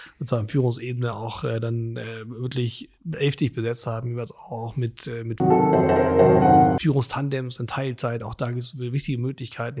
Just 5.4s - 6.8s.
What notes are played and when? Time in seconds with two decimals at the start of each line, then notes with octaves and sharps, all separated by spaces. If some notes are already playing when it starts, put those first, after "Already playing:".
Already playing: C3 D#3 F#3 F#4
5.50 A4
5.73 F2 C5
5.89 C5
5.96 A#4
6.19 C3 D#3 F#3 C5
6.42 F#5